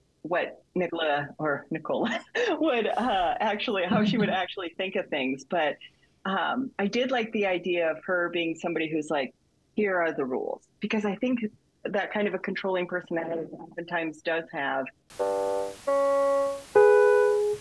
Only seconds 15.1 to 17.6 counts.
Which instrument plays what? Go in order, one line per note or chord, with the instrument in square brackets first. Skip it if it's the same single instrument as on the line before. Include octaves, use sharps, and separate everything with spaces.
[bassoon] G2
C#4
[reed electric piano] G#4 [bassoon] B4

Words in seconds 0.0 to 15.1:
what Nicola or Nicola would uh, actually, how she would actually think of things. But um, I did like the idea of her being somebody who's like, here are the rules, because I think that kind of a controlling personality oftentimes does have